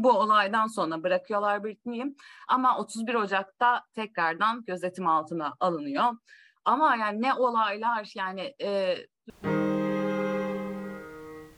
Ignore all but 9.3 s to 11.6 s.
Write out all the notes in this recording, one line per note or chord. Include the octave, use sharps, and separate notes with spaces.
D#3 G3 D#4 G#4 C5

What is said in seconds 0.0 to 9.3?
Bu olaydan sonra bırakıyorlar Britney'i ama 31 Ocak'ta tekrardan gözetim altına alınıyor. Ama yani ne olaylar yani e,